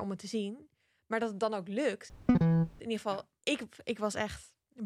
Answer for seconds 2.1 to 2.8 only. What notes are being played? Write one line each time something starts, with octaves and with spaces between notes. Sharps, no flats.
B3
F3
E3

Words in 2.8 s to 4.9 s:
In ieder geval, ik, ik was echt